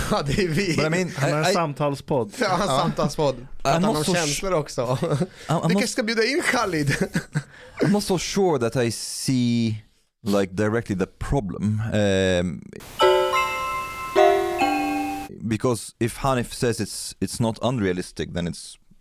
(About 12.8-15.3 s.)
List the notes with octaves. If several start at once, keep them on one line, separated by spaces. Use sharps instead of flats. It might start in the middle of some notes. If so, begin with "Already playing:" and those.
F#4 C5 D5 A5 E6 F#7
C6 E6 C7 E7
F4 G4 D#5 F5 F#5
D4 G5 D#7 E7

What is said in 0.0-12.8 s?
Ja, det är vi. But I mean, Han har en I- samtalspodd. Ja, han Ja. samtalspodd. Pratar han måste- känslor också. I'm Du kanske ska bjuda in Khalid. I'm not so sure that I see like directly the problem um,